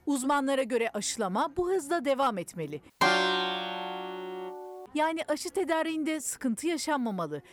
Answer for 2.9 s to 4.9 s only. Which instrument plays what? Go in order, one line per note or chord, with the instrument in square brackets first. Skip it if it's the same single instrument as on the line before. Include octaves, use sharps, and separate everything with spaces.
[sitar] F#3 F4 [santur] D4 F#4 [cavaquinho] G5 C6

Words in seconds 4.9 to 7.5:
Yani aşı tedariğinde sıkıntı yaşanmamalı.